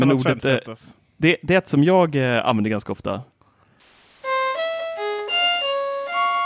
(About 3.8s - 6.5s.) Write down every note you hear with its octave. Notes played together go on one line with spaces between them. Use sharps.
C5
E5
G#4
F5 F7
C#5
F5 C#6